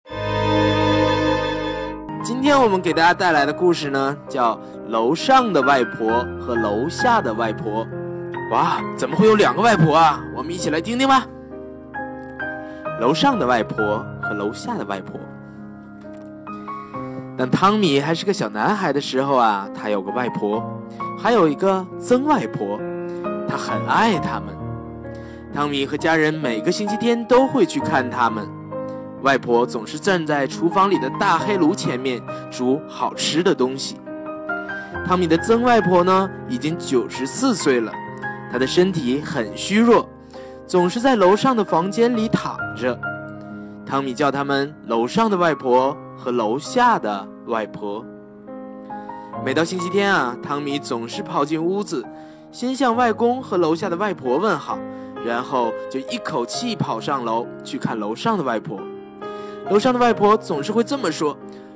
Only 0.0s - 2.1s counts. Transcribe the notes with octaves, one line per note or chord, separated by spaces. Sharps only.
G#1 D#4 A4 B4 C5 A6